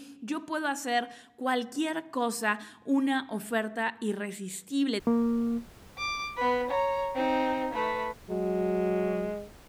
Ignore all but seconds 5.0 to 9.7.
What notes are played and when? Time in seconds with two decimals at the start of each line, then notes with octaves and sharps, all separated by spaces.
5.07 A#3
5.98 D6
6.37 B3 B4
6.70 C#5 A#5
7.16 C4 D#4
7.74 A3 B4
8.30 F#3 G#3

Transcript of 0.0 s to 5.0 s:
Yo puedo hacer cualquier cosa una oferta irresistible.